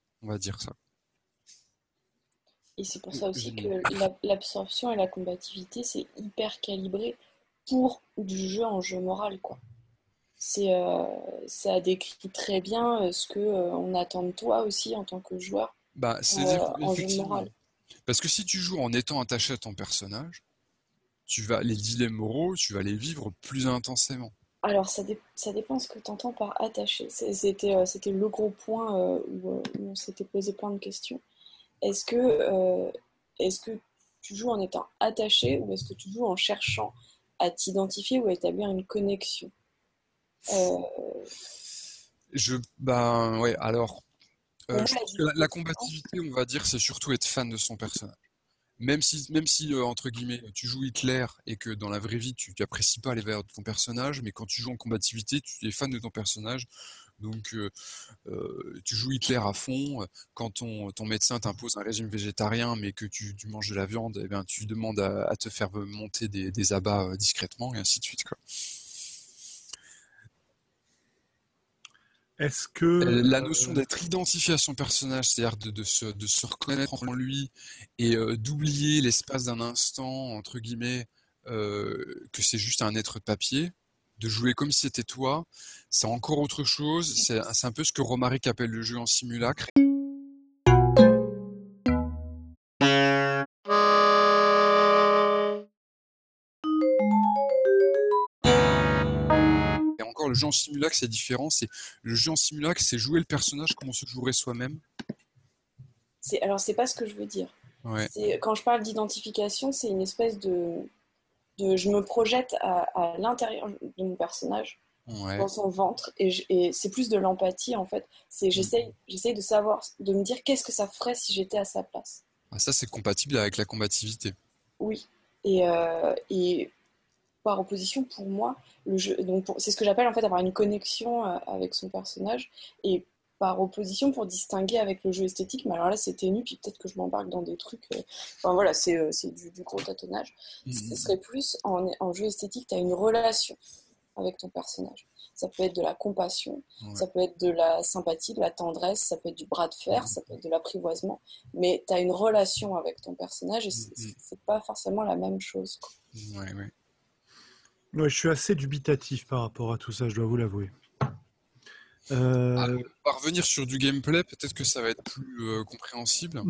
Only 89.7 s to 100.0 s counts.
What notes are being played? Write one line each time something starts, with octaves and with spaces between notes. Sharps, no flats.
C#4
A#1 B2 F4 F#4 F#5 G#5
G3 A3 G#4 B4 C5
D#2 B3
C#3
G#3 D5
D#4
C5
G#3
A5
G#5
C#5
C5
G4
C#5
G#4
B5
D2 G2 C3 E3 B3 C#4 D#4 D6
F#3 D#4 G#4